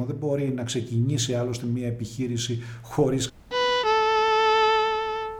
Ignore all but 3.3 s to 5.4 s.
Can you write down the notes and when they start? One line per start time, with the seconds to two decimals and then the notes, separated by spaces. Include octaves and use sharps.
3.53 B4
3.85 A4